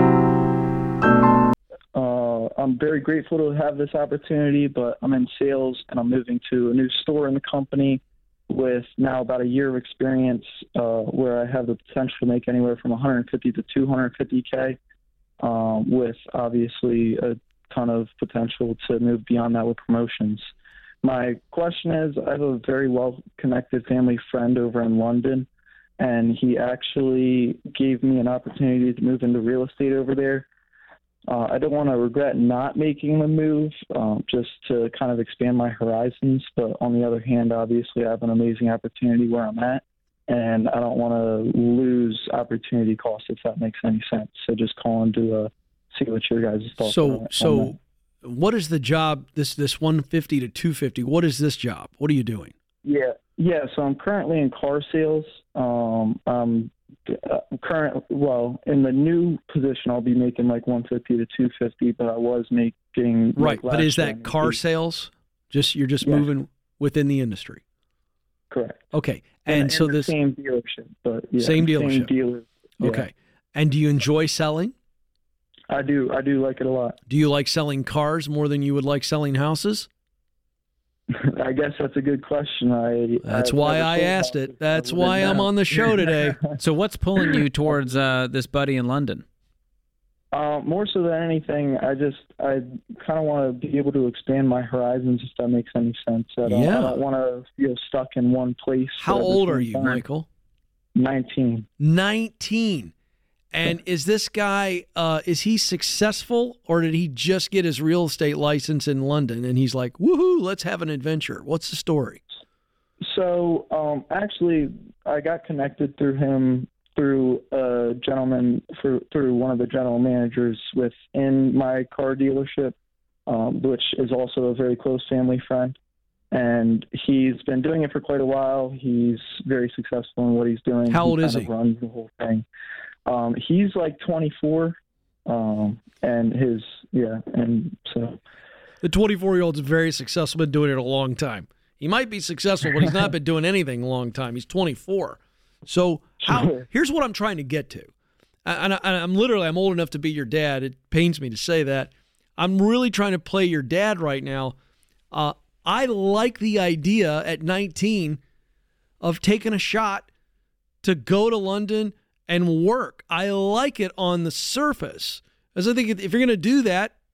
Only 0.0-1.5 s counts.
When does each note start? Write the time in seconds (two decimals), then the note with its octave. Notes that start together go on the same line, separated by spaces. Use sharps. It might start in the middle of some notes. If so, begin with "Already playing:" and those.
Already playing: C3 F#3 C4 E4
1.02 B2 A3 D4 E6 G6
1.23 A5 C6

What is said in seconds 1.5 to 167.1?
uh, I'm very grateful to have this opportunity, but I'm in sales and I'm moving to a new store in the company with now about a year of experience uh, where I have the potential to make anywhere from 150 to 250k, um, with obviously a ton of potential to move beyond that with promotions. My question is I have a very well connected family friend over in London, and he actually gave me an opportunity to move into real estate over there. Uh, I don't want to regret not making the move um, just to kind of expand my horizons. But on the other hand, obviously, I have an amazing opportunity where I'm at, and I don't want to lose opportunity cost if that makes any sense. So just call and do a see what your guys' thoughts. So, on so what is the job? This this one fifty to two fifty. What is this job? What are you doing? Yeah, yeah. So I'm currently in car sales. Um, um, uh, current well in the new position, I'll be making like 150 to 250, but I was making like, Right, but is that car sales? Just you're just Yeah. moving within the industry. Correct. Okay, In- and in so the this same dealership, but yeah, Same dealership. dealer. yeah. Okay. And do you enjoy selling? I do. I do like it a lot. Do you like selling cars more than you would like selling houses? I guess that's a good question. I That's I've why never I asked it. That's other than why I'm that. on the show today. So what's pulling you towards uh, this buddy in London? Uh, more so than anything, I just I kind of want to be able to expand my horizons if that makes any sense. I don't, Yeah. I don't want to feel stuck in one place. How old are you, time. Michael? Nineteen. 19. And is this guy uh is he successful or did he just get his real estate license in London and he's like, "Woohoo, let's have an adventure." What's the story? So um, actually, I got connected through him through a gentleman for, through one of the general managers within my car dealership, um, which is also a very close family friend. And he's been doing it for quite a while. He's very successful in what he's doing. How old he is he? Runs the whole thing. Um, he's like 24, um, and his yeah, and so The 24-year-old's very successful, been doing it a long time. He might be successful, but he's not been doing anything a long time. He's 24. So how, here's what I'm trying to get to. And, I, and I'm literally, I'm old enough to be your dad. It pains me to say that. I'm really trying to play your dad right now. Uh, I like the idea at 19 of taking a shot to go to London and work. I like it on the surface. As I think if you're going to do that,